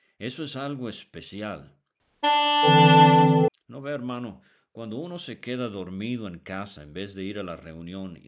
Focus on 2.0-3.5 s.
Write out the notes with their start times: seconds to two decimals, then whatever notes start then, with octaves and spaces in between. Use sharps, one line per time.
2.24 D4
2.65 D3 E3 C4